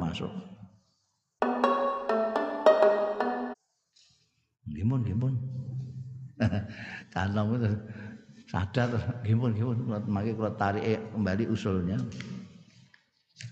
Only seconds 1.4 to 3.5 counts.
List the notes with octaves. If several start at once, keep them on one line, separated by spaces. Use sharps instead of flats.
B3
C#5
A3
D4
D#5
G#3
B3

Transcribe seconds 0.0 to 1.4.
masuk.